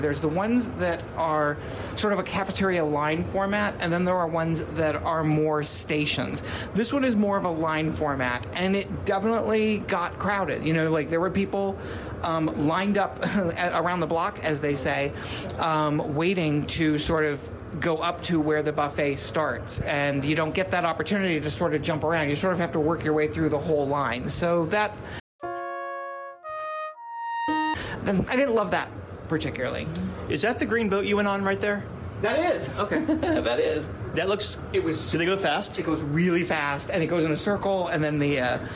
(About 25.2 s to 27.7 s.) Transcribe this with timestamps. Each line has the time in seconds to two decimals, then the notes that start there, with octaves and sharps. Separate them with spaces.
25.42 F4 C#5
26.45 D#5
26.97 A#5
27.48 D#4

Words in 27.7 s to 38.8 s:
i didn't love that particularly. Is that the green boat you went on right there? that is. Okay. that is That looks. it was Do they go fast? it goes really fast and it goes in a circle and then the uh,